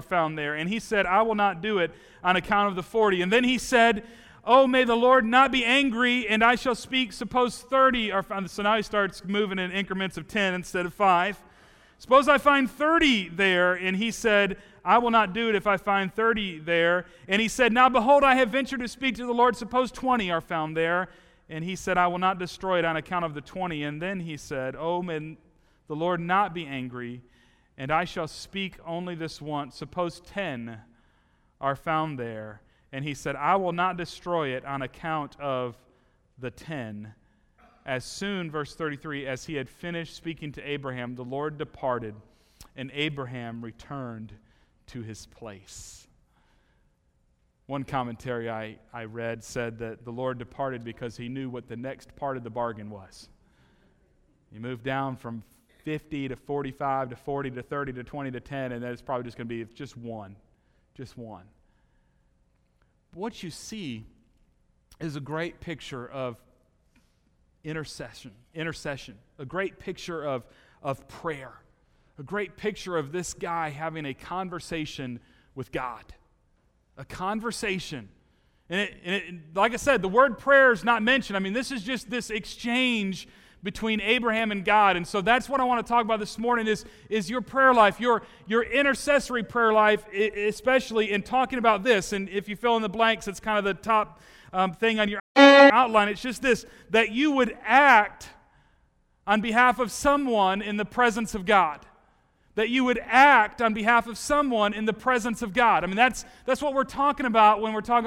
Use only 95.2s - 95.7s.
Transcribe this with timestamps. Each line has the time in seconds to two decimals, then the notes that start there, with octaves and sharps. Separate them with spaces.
95.36 C#4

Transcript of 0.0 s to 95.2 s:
found there. And he said, I will not do it on account of the 40. And then he said, Oh, may the Lord not be angry, and I shall speak, suppose 30 are found. So now he starts moving in increments of 10 instead of 5. Suppose I find 30 there, and he said, I will not do it if I find 30 there. And he said, Now behold, I have ventured to speak to the Lord. Suppose 20 are found there. And he said, I will not destroy it on account of the 20. And then he said, Oh, may the Lord not be angry, and I shall speak only this once. Suppose 10 are found there. And he said, I will not destroy it on account of the 10. As soon, verse 33, as he had finished speaking to Abraham, the Lord departed, and Abraham returned to his place. One commentary I, I read said that the Lord departed because he knew what the next part of the bargain was. He moved down from 50 to 45 to 40 to 30 to 20 to 10, and then it's probably just going to be just one. Just one. what you see is a great picture of intercession, intercession, a great picture of, of prayer a great picture of this guy having a conversation with God. A conversation. And, it, and it, like I said, the word prayer is not mentioned. I mean, this is just this exchange between Abraham and God. And so that's what I want to talk about this morning is, is your prayer life, your, your intercessory prayer life, especially in talking about this. And if you fill in the blanks, it's kind of the top um, thing on your